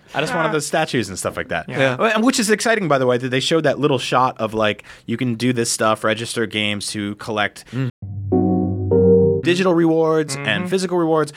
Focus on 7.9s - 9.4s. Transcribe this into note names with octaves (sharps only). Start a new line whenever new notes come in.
G2
F#3 C4 D#4 F#4
G2
F#3 C4 G4 A#4
D#3